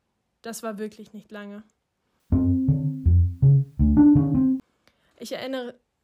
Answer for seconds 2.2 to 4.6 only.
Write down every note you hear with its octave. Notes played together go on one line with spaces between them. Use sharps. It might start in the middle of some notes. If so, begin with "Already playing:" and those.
F#2 C4
D3
F2
C#3
D2
D4
D3 C#4
C4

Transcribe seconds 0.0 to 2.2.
Das war wirklich nicht lange.